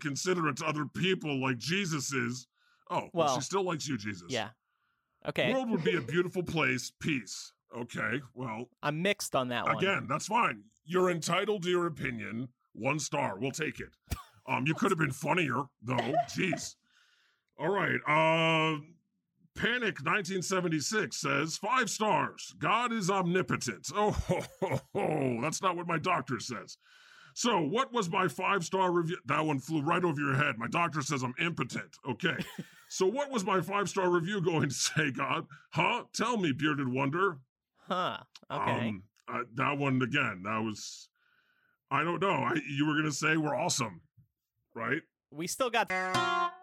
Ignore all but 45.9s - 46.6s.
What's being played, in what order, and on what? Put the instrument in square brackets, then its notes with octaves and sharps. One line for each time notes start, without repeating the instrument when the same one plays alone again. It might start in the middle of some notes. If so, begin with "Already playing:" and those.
Already playing: [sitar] F#3
[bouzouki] F4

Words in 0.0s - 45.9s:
considerate to other people like Jesus is. Oh, well, Well, she still likes you, Jesus. Yeah. Okay. World would be a beautiful place. Peace. Okay. Well, I'm mixed on that one. again, that's fine. You're entitled to your opinion. One star. We'll take it. Um, you could have been funnier, though. Jeez. All right. Uh, Panic 1976 says five stars. God is omnipotent. Oh, ho, ho, ho. that's not what my doctor says. So, what was my five star review? That one flew right over your head. My doctor says I'm impotent. Okay. so, what was my five star review going to say, God? Huh? Tell me, bearded wonder. Huh. Okay. Um, uh, that one again. That was. I don't know. I, you were gonna say we're awesome, right? We still got